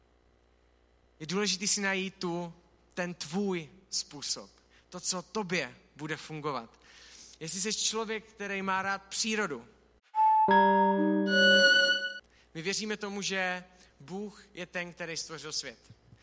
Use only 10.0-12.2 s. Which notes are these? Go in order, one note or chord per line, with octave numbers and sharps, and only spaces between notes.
A5
G3 A#5 G#6
D#4
C#5 F#6